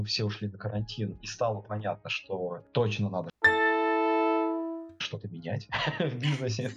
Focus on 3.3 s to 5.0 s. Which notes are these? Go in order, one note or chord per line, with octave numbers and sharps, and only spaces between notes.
E4 A4 A6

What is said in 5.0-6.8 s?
что-то менять в бизнесе.